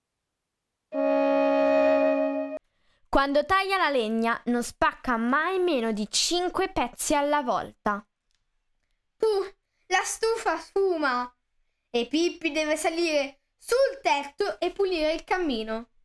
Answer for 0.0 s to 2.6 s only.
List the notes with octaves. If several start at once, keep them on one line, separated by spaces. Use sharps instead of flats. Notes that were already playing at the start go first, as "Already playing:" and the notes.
C#4 D#5